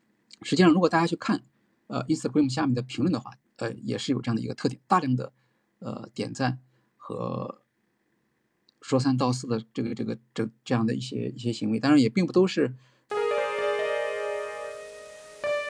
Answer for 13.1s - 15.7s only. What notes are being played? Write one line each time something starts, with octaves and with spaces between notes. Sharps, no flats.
G#4
A#4
D5
C5
D5
D#5
D5